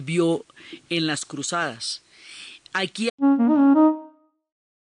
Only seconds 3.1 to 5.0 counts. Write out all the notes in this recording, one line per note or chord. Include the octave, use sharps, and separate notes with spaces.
C#4
A#3
D#4
C#4
D#4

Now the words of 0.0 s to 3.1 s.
vio en las cruzadas. Aquí